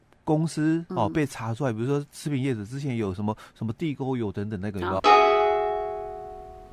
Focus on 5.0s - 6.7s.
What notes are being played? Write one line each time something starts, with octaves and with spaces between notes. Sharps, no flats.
F#4 G#4 E5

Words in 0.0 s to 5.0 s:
公司哦、嗯、被查出来，比如说食品业者之前有什么什么地沟油等等那个有没有？